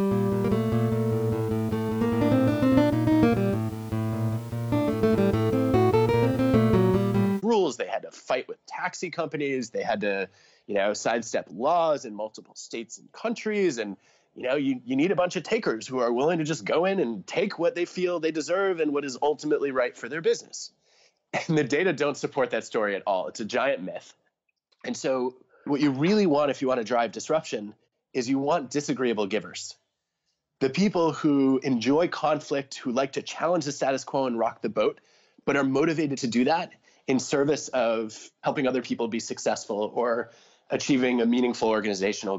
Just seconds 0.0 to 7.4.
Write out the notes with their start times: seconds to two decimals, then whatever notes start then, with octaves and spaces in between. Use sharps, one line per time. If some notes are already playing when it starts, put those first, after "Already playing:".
Already playing: G3
0.11 A#2
0.32 A#2
0.44 A#3
0.51 A#2 A3
0.72 A#2
0.92 A#2
1.11 A2
1.32 A2
1.51 A2
1.71 A2 A3
1.91 A2
2.01 A#3
2.12 A2
2.21 D4
2.31 A#2 C4
2.48 A#2 D4
2.62 C4
2.72 A#2
2.77 D4
2.92 A#2 D#4
3.07 A#2 D#4
3.23 A#3
3.32 A#2 G3
3.53 A2
3.72 A2
3.92 A2
4.13 A#2
4.32 A#2
4.52 A#2
4.72 A2 D4
4.88 A2 A3
5.03 A3
5.13 A2
5.18 G3
5.33 A2 A3
5.52 A2 C4
5.74 A2 F#4
5.93 A#2 A4
6.09 A#2 A#4
6.23 C4
6.34 A#2
6.39 C4
6.54 A#2 A3
6.73 A#2 F#3
6.94 A#2 G3
7.14 A2 G3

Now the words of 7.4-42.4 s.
rules. They had to fight with taxi companies. They had to, you know, sidestep laws in multiple states and countries. And, you know, you, you need a bunch of takers who are willing to just go in and take what they feel they deserve and what is ultimately right for their business. And the data don't support that story at all. It's a giant myth. And so, what you really want if you want to drive disruption is you want disagreeable givers. The people who enjoy conflict, who like to challenge the status quo and rock the boat, but are motivated to do that in service of helping other people be successful or achieving a meaningful organizational